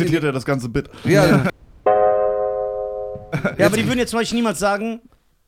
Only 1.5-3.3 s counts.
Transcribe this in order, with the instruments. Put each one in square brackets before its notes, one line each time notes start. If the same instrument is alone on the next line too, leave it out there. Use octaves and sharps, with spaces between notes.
[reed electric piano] G#4 C5 D#5 F#5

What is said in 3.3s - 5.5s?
Ja, aber die würden jetzt zum Beispiel niemals sagen,